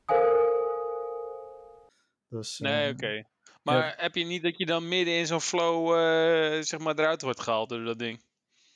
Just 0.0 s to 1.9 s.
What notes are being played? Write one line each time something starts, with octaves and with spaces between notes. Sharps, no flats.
A4 A#4 C5 F5 G#5 D#6